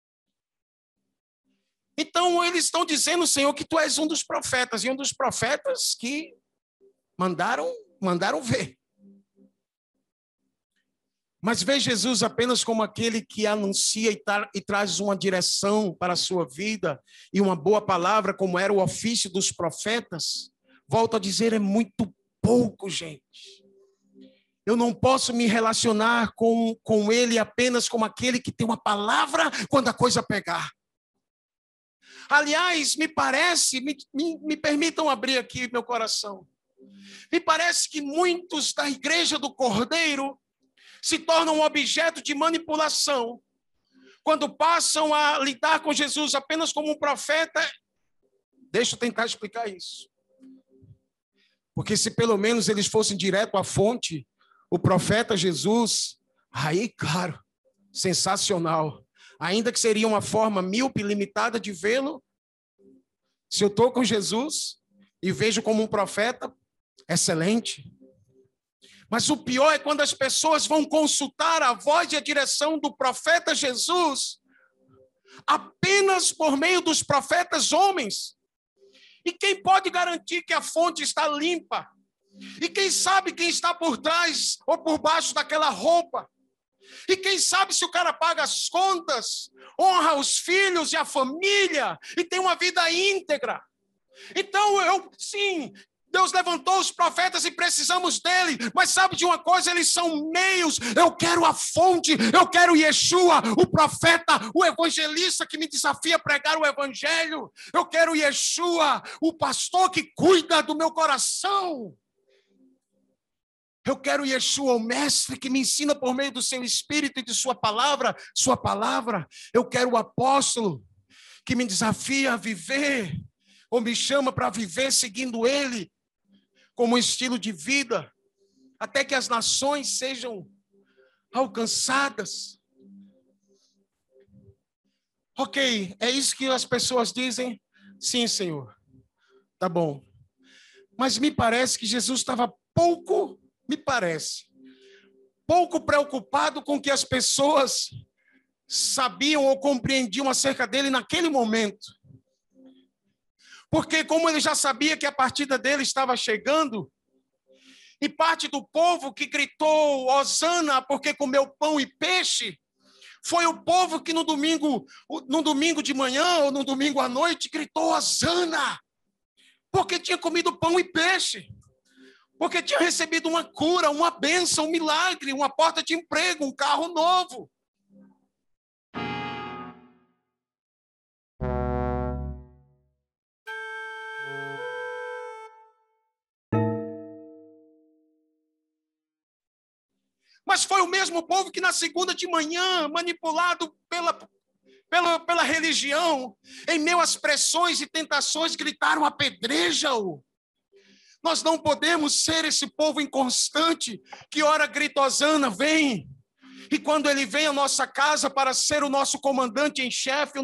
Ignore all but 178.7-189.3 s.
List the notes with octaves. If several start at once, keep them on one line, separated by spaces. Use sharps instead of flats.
F2 B2 D3 A#3 G#4
C#2 B2
A4 G6
C#3
B4
A2 D#4 A#4 E5